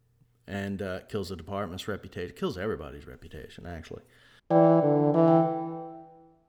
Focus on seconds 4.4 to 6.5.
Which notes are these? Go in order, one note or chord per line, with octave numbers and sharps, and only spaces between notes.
E3 D5 G5
D3
E3 E5
G5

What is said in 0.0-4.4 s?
and uh, kills the department's reputation, kills everybody's reputation, actually,